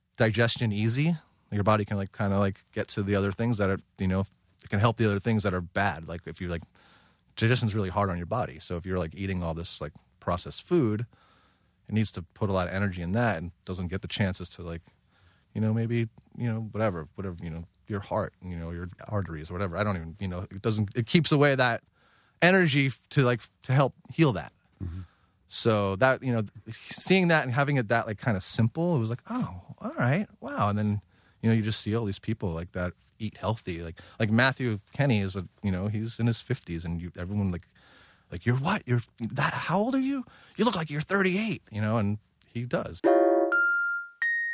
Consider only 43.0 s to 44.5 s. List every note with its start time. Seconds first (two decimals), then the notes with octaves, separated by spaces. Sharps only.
43.04 E4 F4 G4 C#5 D#5 F5
43.52 F6
44.22 A#6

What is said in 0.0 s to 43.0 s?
digestion easy. Your body can like kind of like get to the other things that are, you know, it can help the other things that are bad. Like if you're like digestion's really hard on your body. So if you're like eating all this like processed food, it needs to put a lot of energy in that and doesn't get the chances to like, you know, maybe, you know, whatever, whatever, you know, your heart, you know, your arteries or whatever. I don't even, you know, it doesn't, it keeps away that energy to like, to help heal that. Mm-hmm. So that, you know, seeing that and having it that like kind of simple, it was like, oh, all right, wow. And then, you know, you just see all these people like that eat healthy. Like, like Matthew Kenney is a, you know, he's in his fifties and you, everyone like, like you're what? You're that? How old are you? You look like you're 38. You know, and he does.